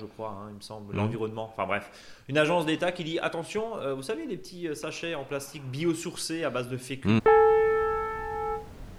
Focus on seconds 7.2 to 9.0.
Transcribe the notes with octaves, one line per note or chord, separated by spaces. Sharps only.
A4 G#5